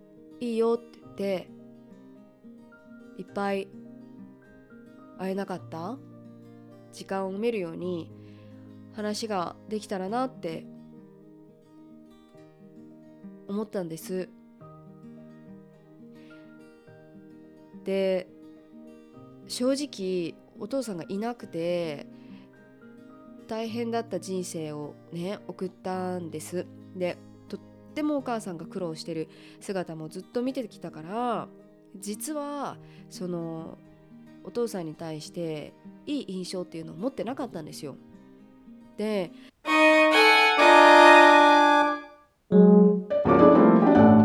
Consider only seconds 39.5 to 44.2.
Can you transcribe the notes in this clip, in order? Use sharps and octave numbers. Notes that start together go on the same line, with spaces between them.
D#4 D#5 C#6
A4 F#5 G#5
D4 F4 D#5 G#5 A#5 D6
F#3 G#3
D5
C#2 F3 A#3 F#4 C#5 D6
D4 E4 G#4 A4 D5
F3 G3 A3 A#3 C4 E4
D4 F#4 G4
A1 A2 A3 D4 D5 F#5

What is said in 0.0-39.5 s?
いいよって言っていっぱい会えなかった時間を埋めるように話ができたらなって思ったんです。で正直お父さんがいなくて大変だった人生をね送ったんです。でとってもお母さんが苦労してる姿もずっと見てきたから実はそのお父さんに対していい印象っていうのを持ってなかったんですよ。で